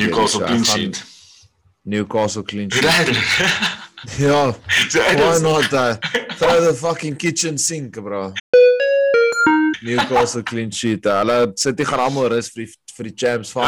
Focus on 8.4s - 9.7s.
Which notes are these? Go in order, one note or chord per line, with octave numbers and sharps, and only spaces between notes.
B4
C#5
A#4
F6
D#4